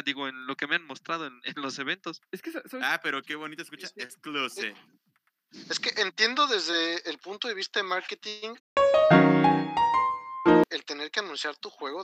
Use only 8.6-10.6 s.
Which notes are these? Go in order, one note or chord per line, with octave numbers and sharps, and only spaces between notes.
C#5
D#5
D#3 F#3 C#4 F5
G#5
A#5
C6
F3 A#3 D#4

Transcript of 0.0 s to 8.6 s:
digo, en lo que me han mostrado en, los eventos. Es que, Ah, pero qué bonito escucha. Exclusive. Es que entiendo desde el punto de vista de marketing